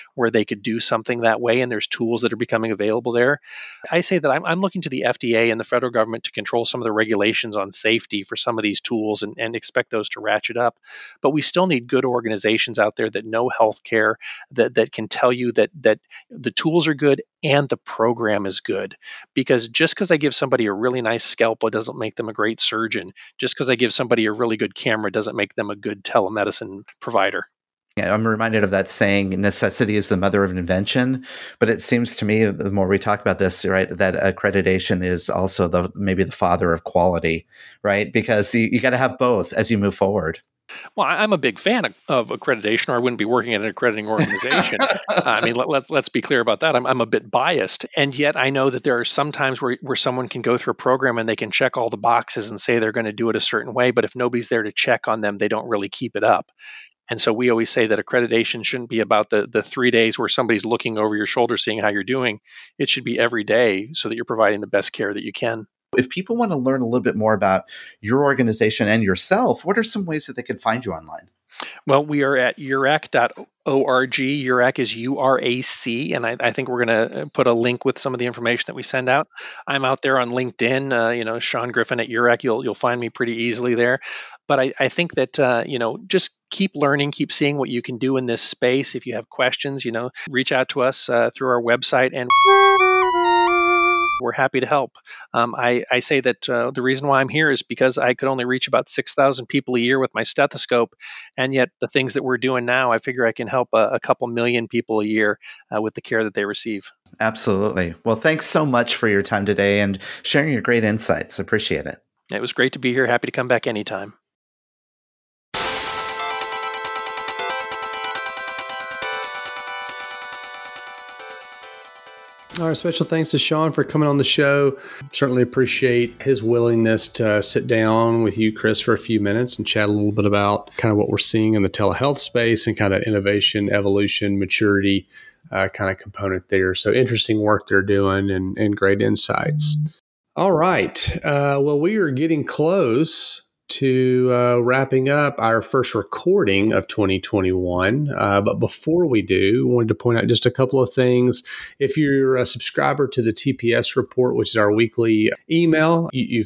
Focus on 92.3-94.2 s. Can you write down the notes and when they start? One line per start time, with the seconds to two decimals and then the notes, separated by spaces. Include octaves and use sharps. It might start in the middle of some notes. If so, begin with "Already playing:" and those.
Already playing: C#6
92.45 G4
92.79 F#4 D6
93.02 B5
93.13 F4
93.24 A#5
93.47 D6